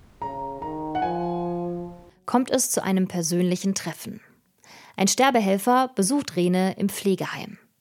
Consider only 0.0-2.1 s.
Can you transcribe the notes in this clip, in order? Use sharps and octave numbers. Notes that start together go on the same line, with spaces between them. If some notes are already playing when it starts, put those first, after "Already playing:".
C#3 A#5
D#3 A#5
F#5
F3 G#5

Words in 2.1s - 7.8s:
kommt es zu einem persönlichen Treffen. Ein Sterbehelfer besucht Rene im Pflegeheim.